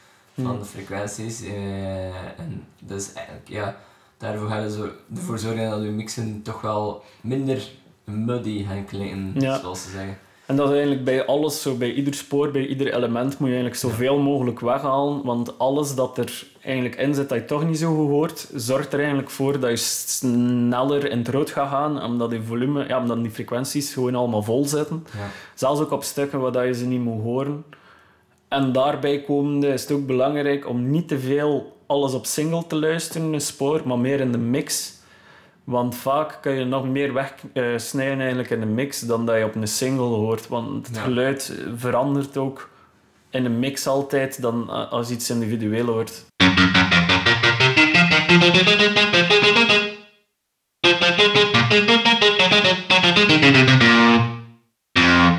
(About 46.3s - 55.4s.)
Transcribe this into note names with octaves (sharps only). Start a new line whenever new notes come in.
F#2
F#2
F#2
F2
F#2
A#2
A#2
C3
D#3
F3
D#3
F3
F3
F#3
G#3
G#3
G#3
F3
G#3
G#3
A#3
G#3
F3
F3
G#3
G#3
A#2
G#3
A#3
A#3
G#3
F#3
G#3
F#3
F#3
F3
G#3
D#3
C#3
C3
C3
A#2
F2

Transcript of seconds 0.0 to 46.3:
van Hmm. de frequenties. eh, en dus eigenlijk, ja, daarvoor ga je zo, ervoor zorgen dat je mixen toch wel minder muddy gaan klinken, Ja. zoals ze zeggen. En dat is eigenlijk bij alles zo, bij ieder spoor, bij ieder element moet je eigenlijk zoveel mogelijk weghalen, want alles dat er eigenlijk in zit dat je toch niet zo goed hoort, zorgt er eigenlijk voor dat je sneller in het rood gaat gaan, omdat die volume, ja, omdat die frequenties gewoon allemaal vol zitten. Ja. Zelfs ook op stukken waar dat je ze niet moet horen. En daarbij komende is het ook belangrijk om niet te veel alles op single te luisteren, een spoor, maar meer in de mix. Want vaak kan je nog meer wegsnijden eigenlijk in een mix dan dat je op een single hoort. Want het Ja. geluid verandert ook in een mix altijd dan als iets individueel hoort.